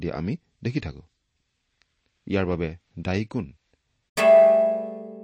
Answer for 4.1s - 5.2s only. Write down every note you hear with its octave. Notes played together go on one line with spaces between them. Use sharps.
G3 A3 G#4 B4 E5 F5